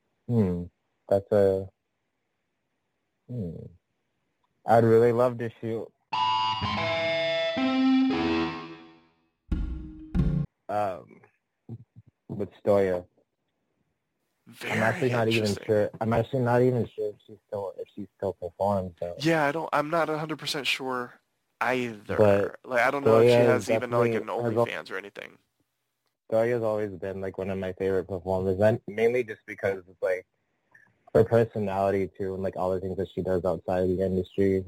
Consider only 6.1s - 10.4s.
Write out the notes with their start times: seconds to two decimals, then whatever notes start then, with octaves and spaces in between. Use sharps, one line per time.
6.13 A5 B5
6.62 G#2 C6
6.77 E5 G#5
7.57 C4
8.11 E4 G#4
9.52 D#4
10.14 D3 F3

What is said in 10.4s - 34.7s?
um, with Stoya. Very I'm actually not even sure. I'm actually not even sure if she still if she still performs. So. Yeah, I don't. I'm not 100 percent sure either. But like I don't know if she has even like an OnlyFans or anything. Stoya's always been like one of my favorite performers, and mainly just because it's like her personality too, and like all the things that she does outside of the industry.